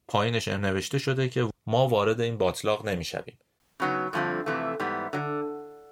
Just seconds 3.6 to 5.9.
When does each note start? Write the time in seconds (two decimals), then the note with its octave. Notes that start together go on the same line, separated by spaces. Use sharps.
3.80 C#3 F#3 B3 D#4
4.13 G2 D3 F3 A3 C4
4.46 F2 C3 E3 A3
4.80 G#2 E3 G3 B3
5.13 D3 F#3